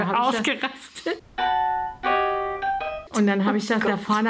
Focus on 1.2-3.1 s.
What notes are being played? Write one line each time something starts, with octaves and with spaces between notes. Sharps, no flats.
F#4 A5 B5
F#4 G4 C#5 D#5
G5
D#5 E5